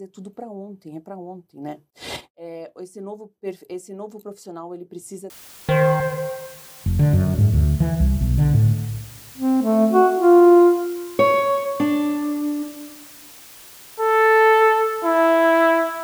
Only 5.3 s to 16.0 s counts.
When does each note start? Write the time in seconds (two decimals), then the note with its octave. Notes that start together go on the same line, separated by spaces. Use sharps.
5.69 D#3 C5
6.86 F1
6.99 D3
7.13 F#2
7.38 G#2
7.53 D2
7.80 E3
8.00 C2
8.21 B1
8.38 D3
8.54 A2
9.37 C4
9.62 A3
9.92 F#4
10.17 F4
11.19 C#5
11.80 D4
14.00 A4
15.05 E4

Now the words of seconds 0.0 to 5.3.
é tudo para ontem, é para ontem, né? É, esse novo esse novo profissional ele precisa